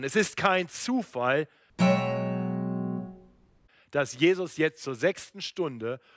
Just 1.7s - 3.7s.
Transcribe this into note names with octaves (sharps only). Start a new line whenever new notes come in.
B2 F#3 G#3 C#5 E5 G5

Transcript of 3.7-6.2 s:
dass Jesus jetzt zur sechsten Stunde